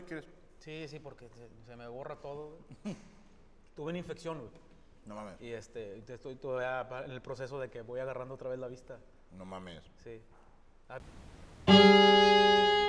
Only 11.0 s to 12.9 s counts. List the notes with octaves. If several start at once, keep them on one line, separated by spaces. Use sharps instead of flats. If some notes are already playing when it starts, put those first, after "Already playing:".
G3 G#4